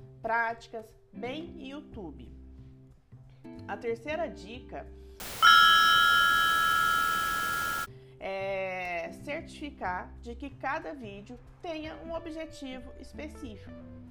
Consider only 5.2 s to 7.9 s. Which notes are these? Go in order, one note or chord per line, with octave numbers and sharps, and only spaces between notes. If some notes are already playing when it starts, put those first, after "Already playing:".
E6 F6 G#6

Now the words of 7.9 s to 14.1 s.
é certificar de que cada vídeo tenha um objetivo específico.